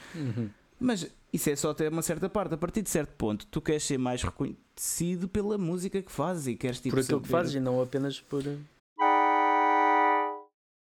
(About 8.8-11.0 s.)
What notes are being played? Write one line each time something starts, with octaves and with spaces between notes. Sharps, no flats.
D#4 G#4 D5 F#5 G5 B5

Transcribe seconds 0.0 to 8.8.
Uhum. Mas isso é só até uma certa parte. A partir de certo ponto, tu queres ser mais reconhecido pela música que fazes e queres tipo. por aquilo que fazes e não apenas por.